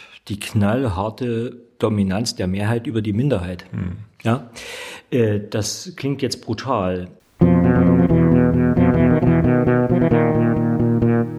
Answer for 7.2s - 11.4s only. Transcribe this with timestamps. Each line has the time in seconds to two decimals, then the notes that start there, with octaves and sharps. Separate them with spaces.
7.41 F2 B2 F3
7.64 B2
7.75 F2 F3
7.87 B2
7.99 F3
8.09 E2 B2 E3
8.31 B2
8.54 B2
8.76 F2 B2 F3
8.94 E2 E3
9.00 B2
9.11 D#3
9.22 B2 F3
9.27 E2 E3
9.44 B2 D#3
9.67 B2
9.89 B2 F3
10.01 E3
10.11 A#2 D#3
10.35 A#2
10.56 A#2
10.80 A#2
11.02 A#2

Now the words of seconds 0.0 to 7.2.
die knallharte Dominanz der Mehrheit über die Minderheit. Hm. Ja, äh, das klingt jetzt brutal.